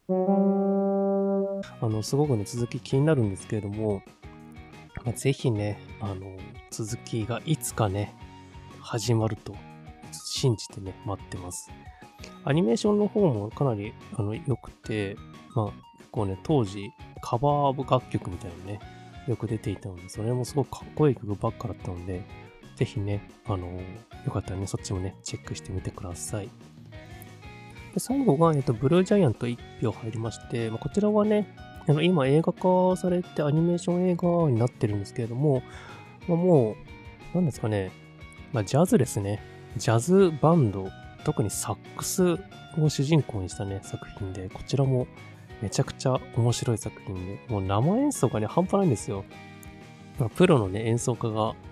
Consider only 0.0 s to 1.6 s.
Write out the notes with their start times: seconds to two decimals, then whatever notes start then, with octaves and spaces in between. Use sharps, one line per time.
0.09 F#3
0.27 G3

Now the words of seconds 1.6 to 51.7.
あの、すごくね、続き気になるんですけれども、まあ、ぜひね、あの、続きがいつかね、始まると信じてね、待ってます。アニメーションの方もかなり、あの、良くて、まあ、結構ね、当時、カバー楽曲みたいなのね、よく出ていたので、それもすごくかっこいい曲ばっかだったので、ぜひね、あの、よかったらね、そっちもね、チェックしてみてください。で最後が、えっと、ブルージャイアント1票入りまして、まあ、こちらはね、あの、今映画化されてアニメーション映画になってるんですけれども、まあ、もう、なんですかね、まあ、ジャズですね。ジャズバンド、特にサックスを主人公にしたね、作品で、こちらもめちゃくちゃ面白い作品で、もう生演奏がね、半端ないんですよ。まあ、プロのね、演奏家が